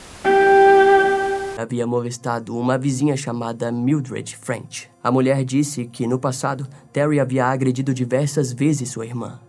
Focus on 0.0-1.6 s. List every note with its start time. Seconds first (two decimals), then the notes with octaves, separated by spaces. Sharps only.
0.25 G4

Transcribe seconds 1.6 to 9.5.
havia molestado uma vizinha chamada Mildred French. A mulher disse que no passado Terry havia agredido diversas vezes sua irmã.